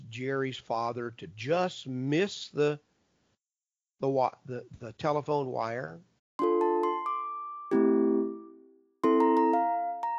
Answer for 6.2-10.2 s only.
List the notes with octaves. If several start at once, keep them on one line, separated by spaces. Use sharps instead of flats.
D4 F4 A4 C6
A5
C6
D6
A3 C4 E4 G4
C4 E4 A4 C6
A#5
A#5
F5
A#5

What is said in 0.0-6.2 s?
Jerry's father to just miss the the the, the telephone wire